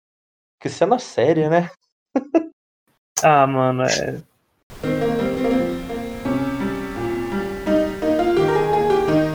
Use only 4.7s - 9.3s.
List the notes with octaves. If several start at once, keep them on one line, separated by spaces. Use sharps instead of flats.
D#3 C4
A#3
G3 C4
C4
A#3
F3 C4
A#3
C3 C#4
G3
A#2
G3
G3 D#4
A#3 D#4
F4
D#3 G4
A#4
G#4
A#3 G#4
G4
D#3 D#4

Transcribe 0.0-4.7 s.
que cena séria, né? ah, mano, é...